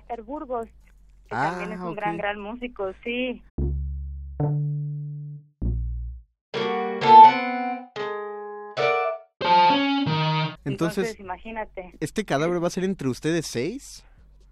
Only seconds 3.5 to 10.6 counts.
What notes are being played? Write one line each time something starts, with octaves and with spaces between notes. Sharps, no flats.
C#2
D3
A#1
G3 A#3 F#4
A#3 B3 F4 A4
B3 C4 F#5
G#3
A#4 D5 E5 F#5
C5 A5
C#4
D#3